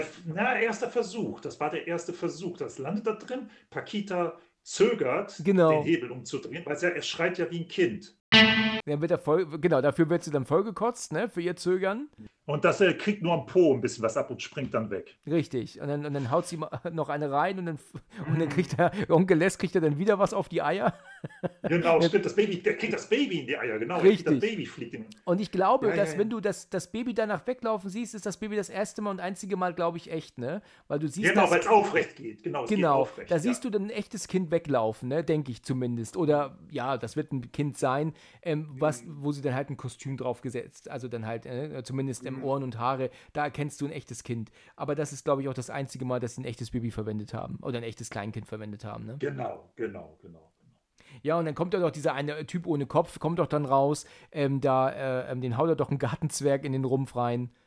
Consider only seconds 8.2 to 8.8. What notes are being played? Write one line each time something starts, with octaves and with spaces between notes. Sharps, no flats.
A3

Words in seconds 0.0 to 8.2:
Der, na, erster Versuch, das war der erste Versuch. Das landet da drin. Pakita zögert, genau. den Hebel umzudrehen, weil er, er schreit ja wie ein Kind.